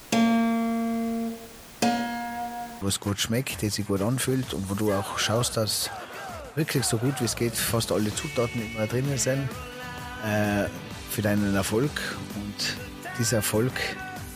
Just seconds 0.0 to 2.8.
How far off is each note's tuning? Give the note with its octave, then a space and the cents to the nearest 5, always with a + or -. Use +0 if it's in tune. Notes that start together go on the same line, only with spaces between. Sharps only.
A#3 -30
A#3 +30